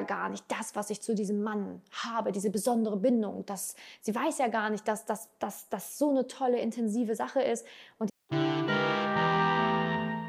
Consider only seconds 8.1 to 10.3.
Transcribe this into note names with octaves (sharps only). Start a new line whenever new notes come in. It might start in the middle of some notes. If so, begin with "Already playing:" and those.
D3 E4 G4
G#3 F4 G4 A#4 B4
E2 A#5
A3